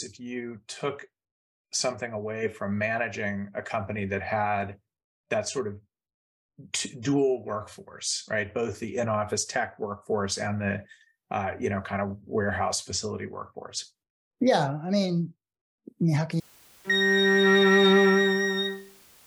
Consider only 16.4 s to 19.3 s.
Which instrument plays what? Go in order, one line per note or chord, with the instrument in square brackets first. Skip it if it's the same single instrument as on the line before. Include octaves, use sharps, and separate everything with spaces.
[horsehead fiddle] G3 [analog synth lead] A#6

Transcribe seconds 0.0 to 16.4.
if you took something away from managing a company that had that sort of t- dual workforce, right? Both the in-office tech workforce and the uh, you know, kind of warehouse facility workforce. Yeah, I mean, I mean, how can